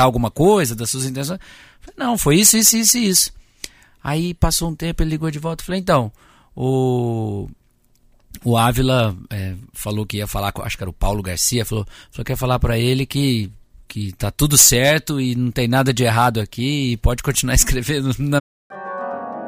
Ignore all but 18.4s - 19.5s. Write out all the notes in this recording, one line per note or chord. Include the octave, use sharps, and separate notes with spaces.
F#3 G3 D5 G5
B4 C#5 A5
A#3 B3
G#2 C#3
E3